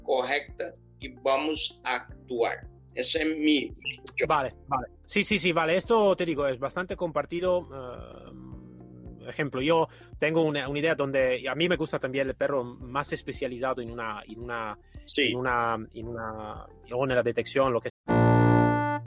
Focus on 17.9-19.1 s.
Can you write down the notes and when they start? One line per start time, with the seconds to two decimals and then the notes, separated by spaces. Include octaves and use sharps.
18.08 A#1 A#2 D4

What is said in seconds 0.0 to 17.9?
correta que vamos a actuar. Ese es mi... Vale, vale. Sí, sí, sí, vale. Esto te digo, es bastante compartido. Uh, ejemplo, yo tengo una, una, idea donde a mí me gusta también el perro más especializado en una, en una, sí. en una, en una, o en la detección, lo que